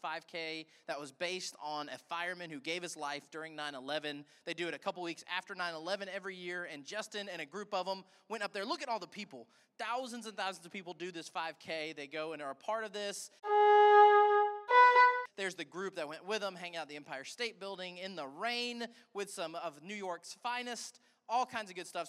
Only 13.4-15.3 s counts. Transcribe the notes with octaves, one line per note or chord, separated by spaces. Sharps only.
G#4
B4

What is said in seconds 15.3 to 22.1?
There's the group that went with them, hang out the Empire State Building in the rain with some of New York's finest all kinds of good stuff.